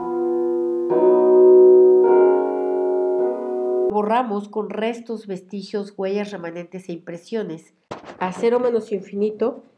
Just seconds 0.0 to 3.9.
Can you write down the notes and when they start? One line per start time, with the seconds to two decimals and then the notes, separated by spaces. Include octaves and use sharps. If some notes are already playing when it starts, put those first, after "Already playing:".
Already playing: F3 B3 F4
0.90 F#3 B3 D#4
2.04 G#3 C#4 F#4 A#4
3.18 G#3 B3 F#4 B4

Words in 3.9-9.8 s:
borramos con restos, vestigios, huellas remanentes e impresiones a cero menos infinito